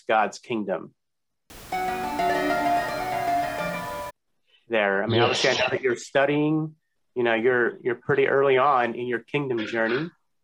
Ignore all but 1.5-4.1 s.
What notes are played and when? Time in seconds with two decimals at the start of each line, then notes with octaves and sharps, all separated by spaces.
1.72 F#3 F#5
1.88 A#3
2.03 D4
2.19 F#3 F5
2.29 D5
2.34 D4 D#5
2.50 A#3 F5
2.65 B2 F5
2.77 B2 D#5
2.88 D5
2.96 F#3 F#5
3.11 B2 F5
3.27 D4 F5
3.42 B2 D#5
3.58 F3 D5
3.73 B3